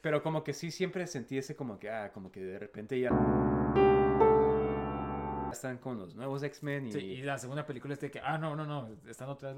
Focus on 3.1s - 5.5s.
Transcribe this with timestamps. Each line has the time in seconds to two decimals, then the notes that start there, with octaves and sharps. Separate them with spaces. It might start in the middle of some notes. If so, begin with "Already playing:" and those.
Already playing: C#2 B2 A3 D4 F#4
3.76 G4
4.20 A4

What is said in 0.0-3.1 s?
Pero como que sí siempre sentí ese como que, ah, como que de repente ya